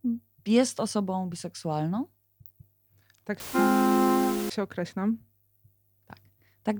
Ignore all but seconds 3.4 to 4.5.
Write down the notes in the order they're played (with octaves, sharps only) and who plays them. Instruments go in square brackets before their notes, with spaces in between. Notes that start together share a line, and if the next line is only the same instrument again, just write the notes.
[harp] G#3 F4 [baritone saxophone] C4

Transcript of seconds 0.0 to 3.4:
jest osobą biseksualną. Tak